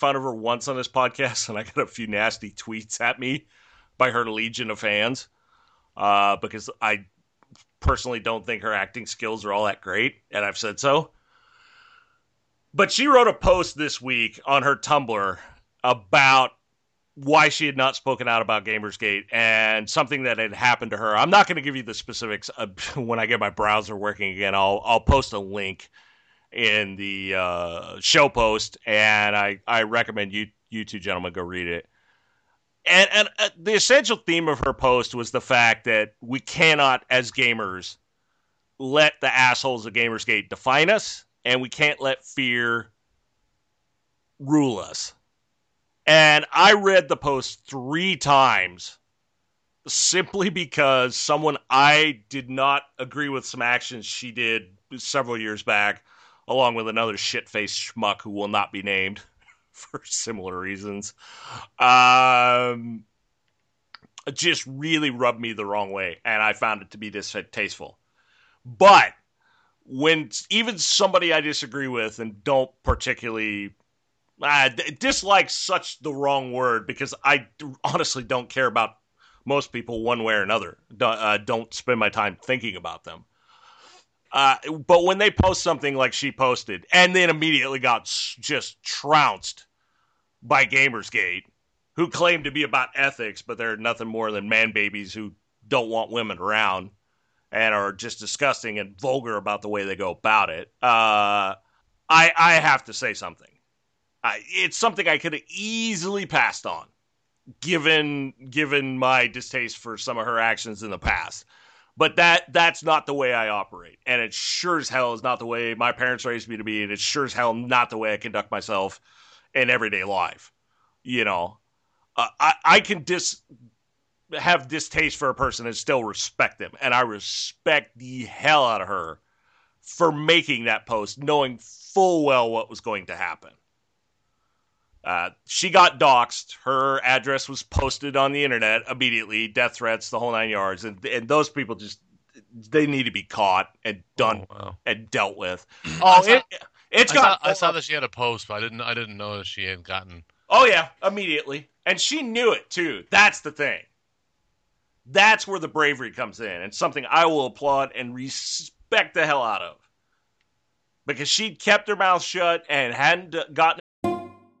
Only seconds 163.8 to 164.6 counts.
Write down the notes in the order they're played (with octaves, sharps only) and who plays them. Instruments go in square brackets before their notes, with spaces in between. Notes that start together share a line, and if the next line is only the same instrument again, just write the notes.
[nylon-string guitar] F4